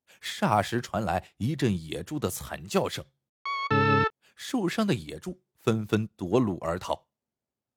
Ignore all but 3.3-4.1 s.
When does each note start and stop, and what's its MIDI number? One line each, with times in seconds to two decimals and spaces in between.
3.46 3.67 85
3.71 4.04 44
3.71 4.04 49
3.71 4.07 69
3.71 4.04 88